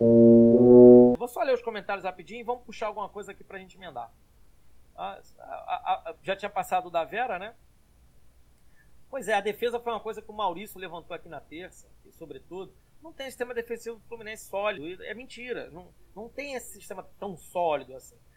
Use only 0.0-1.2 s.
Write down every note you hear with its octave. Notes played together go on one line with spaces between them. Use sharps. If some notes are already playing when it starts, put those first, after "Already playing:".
Already playing: A#2
B2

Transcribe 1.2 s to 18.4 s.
Vou só ler os comentários rapidinho e vamos puxar alguma coisa aqui pra gente emendar. A, a, a, já tinha passado da Vera, né? Pois é, a defesa foi uma coisa que o Maurício levantou aqui na terça, e sobretudo, não tem sistema defensivo do Fluminense sólido. É mentira. Não, não tem esse sistema tão sólido assim.